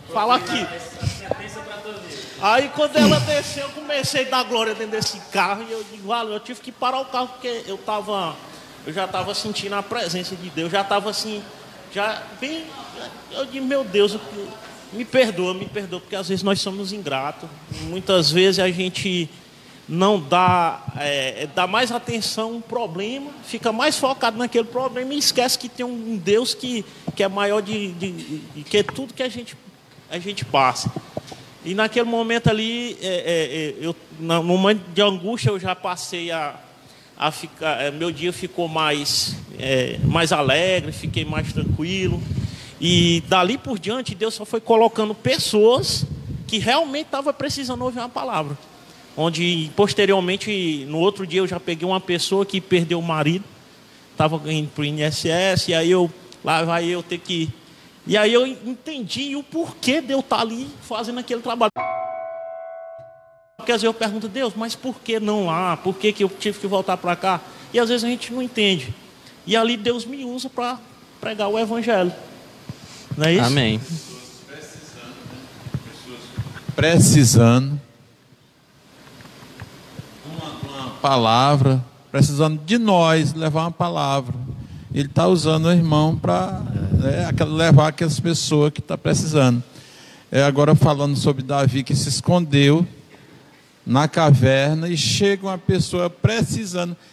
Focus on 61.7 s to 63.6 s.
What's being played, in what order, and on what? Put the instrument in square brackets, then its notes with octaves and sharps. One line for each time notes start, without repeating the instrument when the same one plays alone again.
[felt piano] E5 F#5 C6 C#6 C#7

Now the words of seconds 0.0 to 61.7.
Falar aqui. Aí quando ela desceu, eu comecei a dar glória dentro desse carro e eu digo, vale, eu tive que parar o carro porque eu tava, eu já estava sentindo a presença de Deus, já estava assim, já bem, eu digo, meu Deus, me perdoa, me perdoa, porque às vezes nós somos ingratos. Muitas vezes a gente não dá, é, dá mais atenção a um problema, fica mais focado naquele problema e esquece que tem um Deus que, que é maior de, de, de que tudo que a gente, a gente passa. E naquele momento ali, é, é, é eu, no momento de angústia, eu já passei a, a ficar. É, meu dia ficou mais, é, mais alegre, fiquei mais tranquilo. E dali por diante, Deus só foi colocando pessoas que realmente estavam precisando ouvir uma palavra. Onde, posteriormente, no outro dia, eu já peguei uma pessoa que perdeu o marido, estava indo para o INSS, e aí eu, lá vai eu ter que e aí eu entendi o porquê de eu estar ali fazendo aquele trabalho.